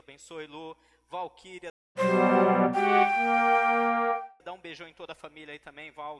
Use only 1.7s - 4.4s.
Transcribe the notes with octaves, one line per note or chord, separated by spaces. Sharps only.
B2 F#3 G3 C5
G#3 F#4 G4 G5
A#3